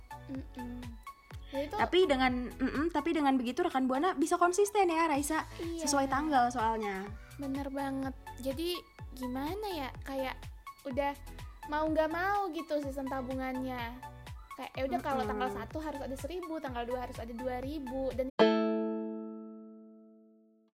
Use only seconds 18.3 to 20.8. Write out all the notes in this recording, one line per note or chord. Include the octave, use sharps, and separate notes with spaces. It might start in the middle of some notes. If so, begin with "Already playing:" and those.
A3 E4 A4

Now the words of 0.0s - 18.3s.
Mm-mm. Jadi itu Tapi dengan mm-mm, tapi dengan begitu rekan Buana bisa konsisten ya Raisa. Iya. Sesuai tanggal soalnya. bener banget Jadi gimana ya, kayak udah mau nggak mau gitu sistem tabungannya. Kayak ya udah kalau tanggal 1 harus ada 1000, tanggal 2 harus ada 2000 Dan